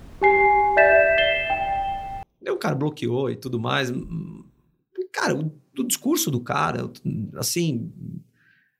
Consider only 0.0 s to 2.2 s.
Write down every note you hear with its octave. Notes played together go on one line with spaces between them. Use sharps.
G4 G#5 C7
D5 E5 G6 A6 B6 E7
A6 C7 E7 G7
G5